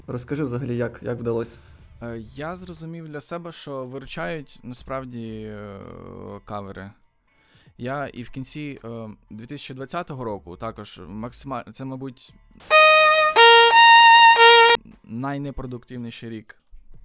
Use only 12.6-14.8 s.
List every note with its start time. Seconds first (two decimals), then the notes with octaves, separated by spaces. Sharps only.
12.71 D#5
13.36 A#4
13.73 A#5
14.39 A#4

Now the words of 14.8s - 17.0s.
найнепродуктивніший рік